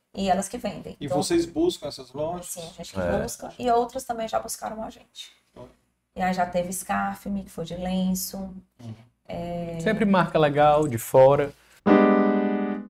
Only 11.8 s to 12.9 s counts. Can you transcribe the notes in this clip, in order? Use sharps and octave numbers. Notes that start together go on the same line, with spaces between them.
G3 G#3 B3 D4 G4